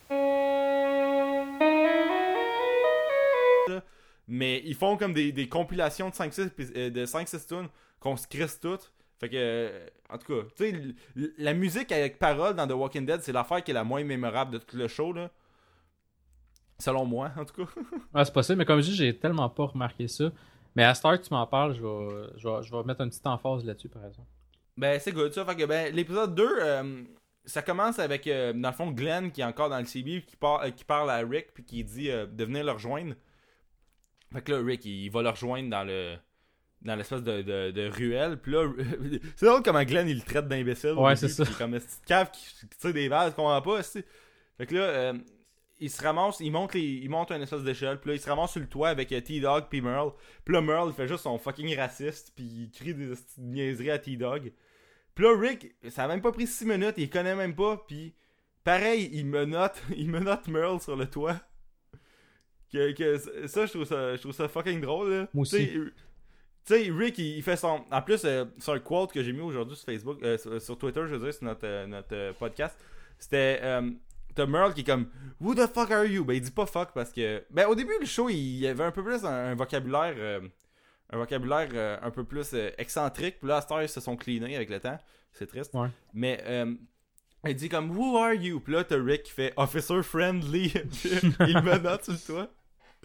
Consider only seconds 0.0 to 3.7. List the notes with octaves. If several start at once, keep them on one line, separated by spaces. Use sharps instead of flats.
C#4
D#4
E4
F#4
A#4
B4
D#5
C#5
B4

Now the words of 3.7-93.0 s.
là. Mais ils font comme des, des compilations de 5-6 épis- euh, de 5-6 tunes qu'on se crisse toutes. Fait que, euh, en tout cas, tu sais, la musique avec parole dans The Walking Dead, c'est l'affaire qui est la moins mémorable de tout le show, là. Selon moi, en tout cas. Ouais, c'est possible, mais comme je dis, j'ai tellement pas remarqué ça. Mais à Star, tu m'en parles, je vais, je, vais, je vais mettre une petite emphase là-dessus, par exemple. Ben, c'est good ça. Fait que, ben, l'épisode 2, euh, ça commence avec, euh, dans le fond, Glenn qui est encore dans le CB, qui, par- euh, qui parle à Rick, puis qui dit euh, de venir le rejoindre. Fait que là, Rick, il, va le rejoindre dans le dans l'espèce de, de, de ruelle. Puis là, c'est drôle comment Glenn, il le traite d'imbécile. Ouais, c'est ça. comme une petite cave qui, qui tire des je comprends pas. c'est- Fait que là, euh, il se ramasse, il monte, les, il monte une espèce d'échelle, puis là, il se ramasse sur le toit avec euh, T-Dog puis Merle. Puis là, Merle, il fait juste son fucking raciste, puis il crie des niaiseries à T-Dog. Puis là, Rick, ça a même pas pris 6 minutes, il connaît même pas, puis pareil, il menotte, il menotte Merle sur le toit. Que, que ça, je trouve ça, je trouve ça fucking drôle, là. Moi aussi. Tu sais, tu sais, Rick, il, il fait son. En plus, euh, c'est un quote que j'ai mis aujourd'hui sur Facebook, euh, sur, sur Twitter, je veux dire, sur notre, euh, notre euh, podcast. C'était. Euh, T'as Merle qui est comme Who the fuck are you? Ben, il dit pas fuck parce que. Ben, au début, le show, il y avait un peu plus un, un vocabulaire. Euh, un vocabulaire euh, un peu plus euh, excentrique. Puis là, à cette heure, ils se sont cleanés avec le temps. C'est triste. Ouais. Mais. Euh, il dit comme Who are you? Puis là, t'as Rick qui fait Officer friendly. il me note sur le toit.